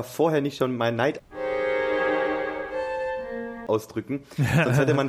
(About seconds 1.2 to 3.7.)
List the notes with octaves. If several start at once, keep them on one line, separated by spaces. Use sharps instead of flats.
D#4 G4 G#4 A#4 C5 C#5
C5 A5
A#3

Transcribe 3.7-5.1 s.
ausdrücken. Sonst hätte man